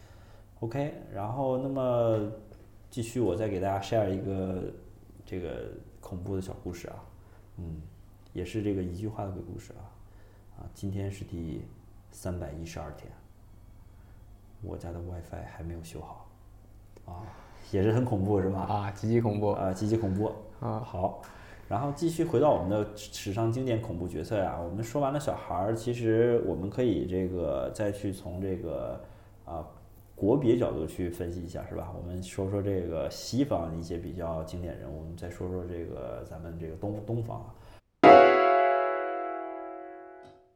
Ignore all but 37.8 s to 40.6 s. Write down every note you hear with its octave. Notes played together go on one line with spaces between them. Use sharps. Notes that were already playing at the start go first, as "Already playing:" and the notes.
E4 F#4 G#4 B4 C#5 F5